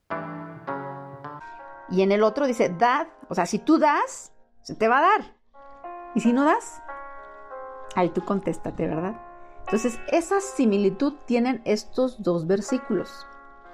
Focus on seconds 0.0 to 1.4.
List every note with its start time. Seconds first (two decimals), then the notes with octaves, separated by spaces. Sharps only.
0.10 G2 E3 A3 D4
0.67 C#3 F#3 C#4
1.24 D3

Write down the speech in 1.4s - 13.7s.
Y en el otro dice, dad. O sea, si tú das, se te va a dar. Y si no das, ahí tú contéstate, ¿verdad? Entonces, esa similitud tienen estos dos versículos.